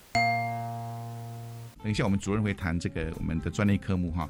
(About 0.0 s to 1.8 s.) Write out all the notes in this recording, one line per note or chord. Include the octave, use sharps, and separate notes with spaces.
A#2 F5